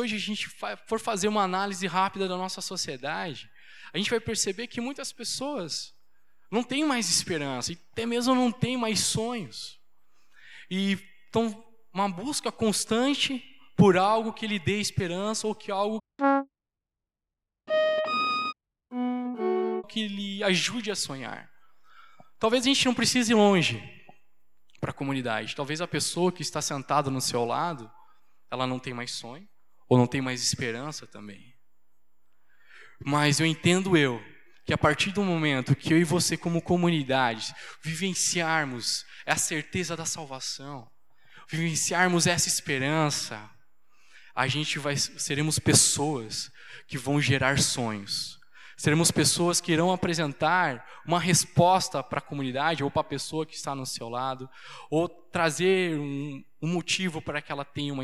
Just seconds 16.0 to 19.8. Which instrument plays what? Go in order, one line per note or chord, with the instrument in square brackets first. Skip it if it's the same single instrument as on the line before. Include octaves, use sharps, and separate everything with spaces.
[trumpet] C#4
[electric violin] D#5
D#6
[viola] B3
A3 F#4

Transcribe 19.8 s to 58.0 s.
que lhe ajude a sonhar. Talvez a gente não precise ir longe para a comunidade. Talvez a pessoa que está sentada no seu lado, ela não tem mais sonho ou não tem mais esperança também. Mas eu entendo eu que a partir do momento que eu e você como comunidade vivenciarmos a certeza da salvação, vivenciarmos essa esperança, a gente vai seremos pessoas que vão gerar sonhos Seremos pessoas que irão apresentar uma resposta para a comunidade ou para a pessoa que está no seu lado, ou trazer um, um motivo para que ela tenha uma